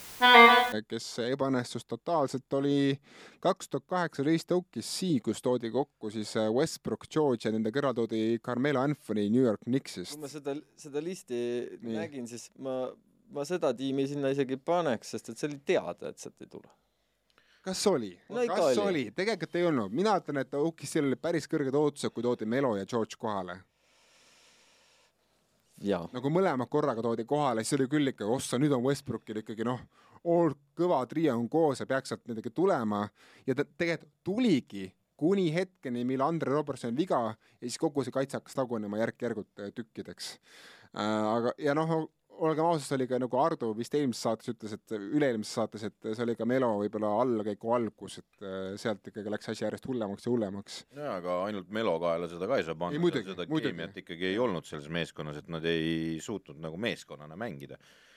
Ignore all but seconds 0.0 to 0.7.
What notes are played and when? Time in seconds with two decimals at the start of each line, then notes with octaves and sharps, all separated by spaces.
0.22 B3
0.34 A#3
0.48 B3